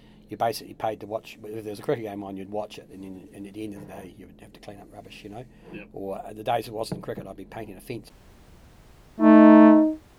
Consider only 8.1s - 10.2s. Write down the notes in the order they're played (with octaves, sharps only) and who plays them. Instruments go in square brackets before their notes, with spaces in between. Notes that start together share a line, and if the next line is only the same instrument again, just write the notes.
[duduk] A3 [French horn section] D#4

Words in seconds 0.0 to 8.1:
you basically paid to watch. If there was a cricket game on, you'd watch it, and, then, and at the end of the day, you would have to clean up rubbish, you know. Yep. Or uh, the days it wasn't cricket, I'd be painting a fence.